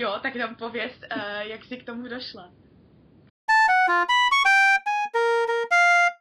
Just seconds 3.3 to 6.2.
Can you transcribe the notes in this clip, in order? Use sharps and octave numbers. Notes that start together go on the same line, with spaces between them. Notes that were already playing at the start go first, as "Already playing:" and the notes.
A5
F#5
F4
B5
C#6
G5
G#5
A#4
A#4
F5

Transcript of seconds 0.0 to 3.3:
jo, tak tam pověst, uh, jak jsi k tomu došla.